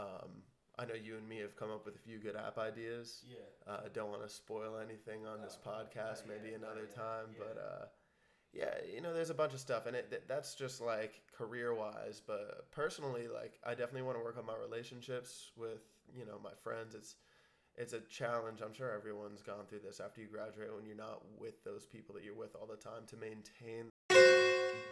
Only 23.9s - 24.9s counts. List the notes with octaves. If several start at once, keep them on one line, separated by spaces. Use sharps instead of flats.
F#4 C5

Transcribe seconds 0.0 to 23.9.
Um, I know you and me have come up with a few good app ideas. Yeah. Uh, I don't want to spoil anything on this Oh, podcast. Maybe yet, another time. Yeah. But uh, yeah, you know, there's a bunch of stuff, and it th- that's just like career wise. But personally, like I definitely want to work on my relationships with you know my friends. It's it's a challenge. I'm sure everyone's gone through this after you graduate when you're not with those people that you're with all the time to maintain